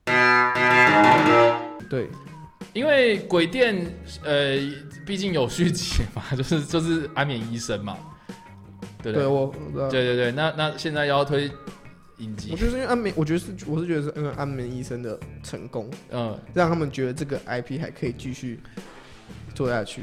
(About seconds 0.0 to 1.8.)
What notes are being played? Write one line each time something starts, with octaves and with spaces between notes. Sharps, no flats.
B2
B2
B2
G#2
B2
A#2
G#2
A#2